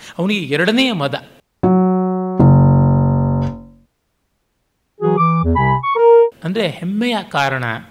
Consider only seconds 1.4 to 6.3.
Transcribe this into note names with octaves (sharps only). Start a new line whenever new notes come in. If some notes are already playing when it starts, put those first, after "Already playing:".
F#3
F#1
E3 F#3 F#4 G#4
E3 D6
E2
C2 C3 G#5 B5
C#6
A#4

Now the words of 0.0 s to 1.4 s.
ಅವನಿಗೆ ಎರಡನೆಯ ಮದ.